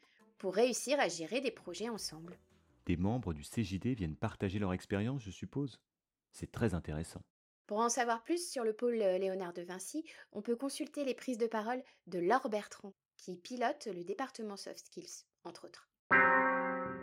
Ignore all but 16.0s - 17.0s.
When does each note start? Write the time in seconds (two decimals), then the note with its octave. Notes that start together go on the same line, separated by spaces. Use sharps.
16.11 F#3 C4 G4